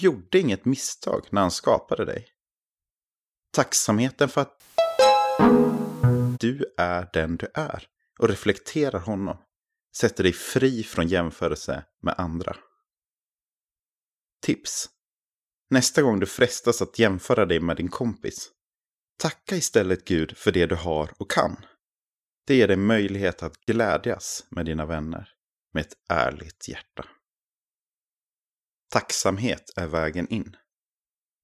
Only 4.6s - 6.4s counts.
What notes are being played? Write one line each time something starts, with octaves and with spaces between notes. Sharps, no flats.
E5
C5 G#5 E6
D#3 G#3 A#3 B3
B2